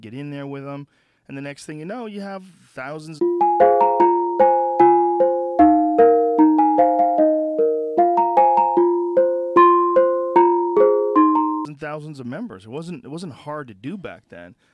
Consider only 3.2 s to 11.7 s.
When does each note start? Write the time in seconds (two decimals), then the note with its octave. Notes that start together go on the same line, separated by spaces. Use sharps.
3.21 F4
3.41 G#5
3.60 G#4 C5 F5
3.81 A#5
4.00 F4 A#5
4.39 C5 G#5
4.80 F4 G#5
5.20 C5
5.59 D#4 F5
5.98 A#4 F5
6.38 D#4 A#5
6.58 G#5
6.78 C5 F5
6.99 F5
7.18 D#4 D#5
7.59 A#4
7.97 F4 F5
8.17 A#5
8.37 C5 G#5
8.57 A#5
8.77 F4
9.17 C5
9.56 F4 C6
9.96 C5
10.36 F4 A#5
10.77 G#4 C5
11.16 D#4 C6
11.35 A#5